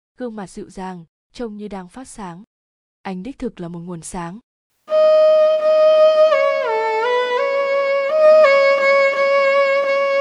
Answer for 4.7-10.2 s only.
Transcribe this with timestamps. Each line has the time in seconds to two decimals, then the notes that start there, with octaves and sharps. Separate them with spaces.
4.90 D#5
5.62 D#5
6.33 C#5
6.68 A4
7.04 B4
7.38 C#5
8.09 D#5
8.44 C#5
8.80 C#5
9.16 C#5
9.86 C#5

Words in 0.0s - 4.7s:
gương mặt dịu dàng, trông như đang phát sáng. Anh đích thực là một nguồn sáng